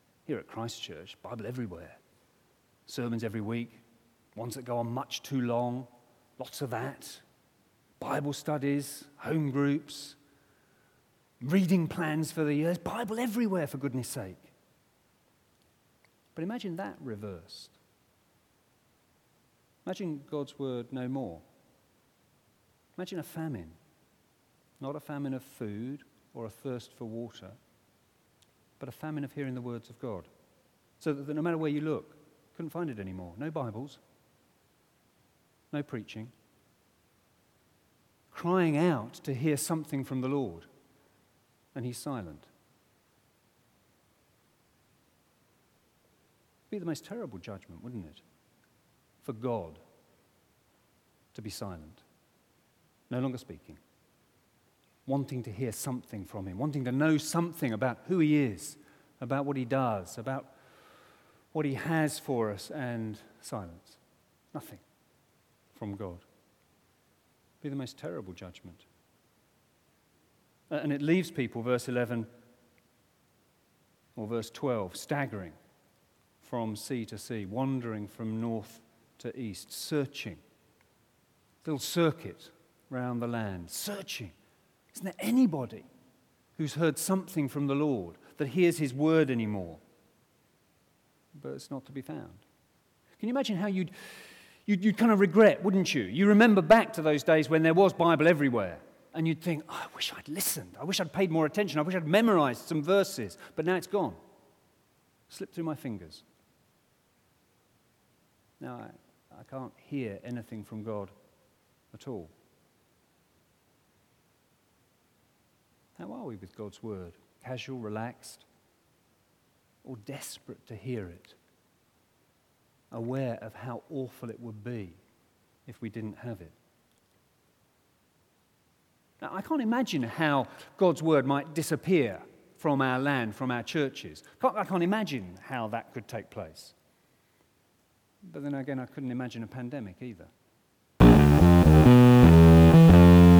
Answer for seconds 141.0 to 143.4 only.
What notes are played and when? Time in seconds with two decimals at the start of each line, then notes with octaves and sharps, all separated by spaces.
141.01 A#1
141.15 D2
141.41 F2
141.65 D#2
141.86 B2
142.23 E2
142.74 E3
142.89 F2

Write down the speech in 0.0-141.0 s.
Here at Christ Church, Bible everywhere. Sermons every week, ones that go on much too long, lots of that. Bible studies, home groups, reading plans for the years, Bible everywhere, for goodness sake. But imagine that reversed. Imagine God's word no more. Imagine a famine. Not a famine of food or a thirst for water, but a famine of hearing the words of God. So that no matter where you look, you couldn't find it anymore. No Bibles, no preaching. Crying out to hear something from the Lord, and he's silent. Be the most terrible judgment, wouldn't it? For God to be silent, no longer speaking, wanting to hear something from him, wanting to know something about who he is, about what he does, about what he has for us, and silence. Nothing from God. Be the most terrible judgment. And it leaves people, verse 11 or verse 12, staggering from sea to sea, wandering from north to east, searching. Little circuit round the land, searching. Isn't there anybody who's heard something from the Lord that hears his word anymore? But it's not to be found. Can you imagine how you'd, you'd, you'd kind of regret, wouldn't you? You remember back to those days when there was Bible everywhere and you'd think, oh, I wish I'd listened. I wish I'd paid more attention. I wish I'd memorized some verses. But now it's gone. Slipped through my fingers. Now I, I can't hear anything from God at all. How are we with God's word? Casual, relaxed, or desperate to hear it? Aware of how awful it would be if we didn't have it? Now, I can't imagine how God's word might disappear from our land, from our churches. I can't imagine how that could take place. But then again, I couldn't imagine a pandemic either.